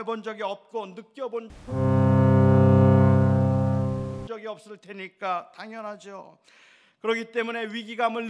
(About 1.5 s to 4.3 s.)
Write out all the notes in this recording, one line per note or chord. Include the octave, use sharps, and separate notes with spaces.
G2 C3